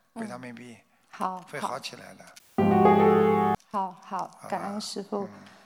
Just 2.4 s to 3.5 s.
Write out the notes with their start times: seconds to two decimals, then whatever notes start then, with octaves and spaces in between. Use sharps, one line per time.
2.58 G#2 F3 G4
2.71 F#4
2.85 G#4
3.00 A4